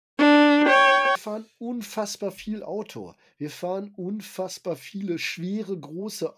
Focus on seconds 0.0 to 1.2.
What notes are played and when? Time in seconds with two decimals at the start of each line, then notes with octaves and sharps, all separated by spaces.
0.19 D4
0.66 C#5 G5